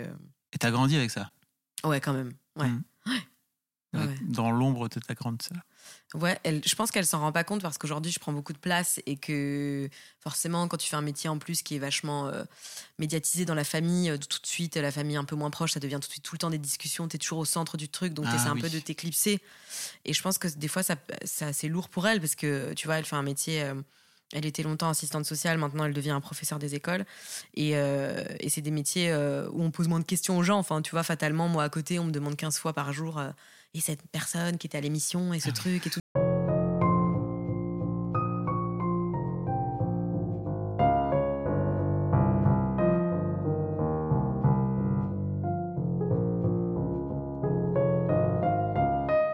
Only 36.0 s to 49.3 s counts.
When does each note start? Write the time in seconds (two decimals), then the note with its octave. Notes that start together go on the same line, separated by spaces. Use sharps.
36.15 F1 C#5
36.48 F1 D#5
36.81 A#1 C6
37.14 A#1
37.48 A#1
37.81 A#1
38.14 A#1 D#6
38.47 A#1 C#6
38.80 F3 C6
39.14 F1 A#5
39.47 A#1 G5
39.80 A#1
40.13 G#1
40.46 G#1
40.79 C#2 F5
41.12 C#2 C#5
41.46 G1
41.79 G1
42.13 C2
42.45 C2
42.78 F3 D#5
43.12 G1
43.45 D#3
43.79 D#2
44.11 C2
44.44 C2
44.77 G1
45.11 G1
45.44 F3 F5
45.77 F1
46.01 G#4
46.10 A#1 A#4
46.44 A#1
46.76 C#2
47.10 C#2
47.42 F1 G#4
47.76 F1 C#5
48.09 G#1 D#5
48.43 G#1 F5
48.76 C#2 F5
49.09 D#5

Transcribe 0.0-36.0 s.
euh, Et t'as grandi avec ça? Ouais, quand même. Ouais. Mhm. Ouais. Dans l'ombre de ta grande sœur. Ouais, elle, je pense qu'elle s'en rend pas compte parce qu'aujourd'hui je prends beaucoup de place et que forcément quand tu fais un métier en plus qui est vachement euh, médiatisé dans la famille, euh, tout de suite la famille un peu moins proche, ça devient tout de suite tout le temps des discussions, tu es toujours au centre du truc donc tu Ah essaies un peu de t'éclipser. Et je pense que des fois ça, ça c'est lourd pour elle parce que tu vois, elle fait un métier. euh, elle était longtemps assistante sociale, maintenant elle devient un professeur des écoles. Et, euh, et c'est des métiers euh, où on pose moins de questions aux gens. Enfin, tu vois, fatalement, moi à côté, on me demande 15 fois par jour euh, et cette personne qui était à l'émission et ce truc et tout.